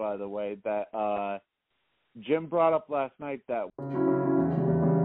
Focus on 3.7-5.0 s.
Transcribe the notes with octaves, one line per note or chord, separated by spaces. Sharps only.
C#3
F#3 C#4 E4
C#3
F#3 C#4 E4
E2
C#3 G3
E2
C#3 G3